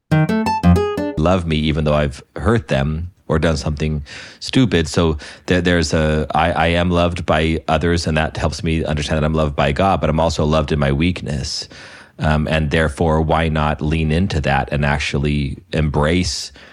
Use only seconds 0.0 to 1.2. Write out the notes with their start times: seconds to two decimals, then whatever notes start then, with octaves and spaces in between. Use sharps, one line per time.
0.11 D#3
0.29 A3
0.46 A5
0.63 F2
0.76 G#4
0.97 D4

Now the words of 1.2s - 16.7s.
love me even though i've hurt them or done something stupid. So there, there's a I, I am loved by others, and that helps me understand that I'm loved by God. But I'm also loved in my weakness, um, and therefore, why not lean into that and actually embrace